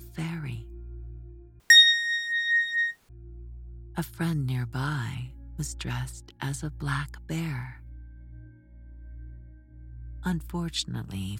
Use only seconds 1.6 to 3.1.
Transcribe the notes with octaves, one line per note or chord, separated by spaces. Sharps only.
A#6